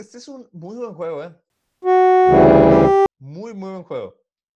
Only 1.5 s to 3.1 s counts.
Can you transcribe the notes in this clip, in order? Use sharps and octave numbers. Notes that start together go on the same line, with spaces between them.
F#4
D2 C#3 E3 G3
G4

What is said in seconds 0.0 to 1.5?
Este es un muy buen juego, ¿eh?